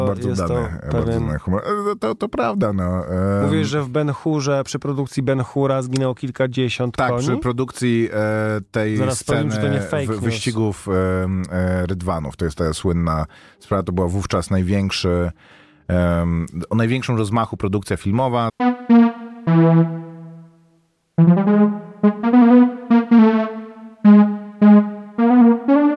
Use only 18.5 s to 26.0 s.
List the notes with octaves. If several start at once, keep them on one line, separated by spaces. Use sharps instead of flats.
B3
A#3
E3
E3
F3
G3
G#3
G#3
A#3
B3
A#3
B3
A#3
A#3
A3
G#3
G#3
A#3
B3
A#3
C#4
D4